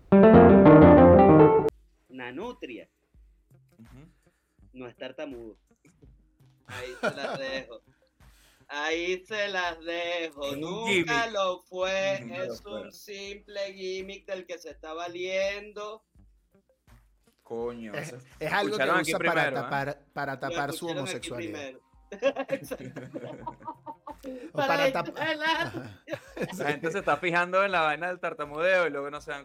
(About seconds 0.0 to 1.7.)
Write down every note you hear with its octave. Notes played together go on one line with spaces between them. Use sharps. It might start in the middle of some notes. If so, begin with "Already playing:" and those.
G3
A3
F2 A#3
G3
D#3 D4
F2 D4
F2 C4
G3
G4
D#3
A4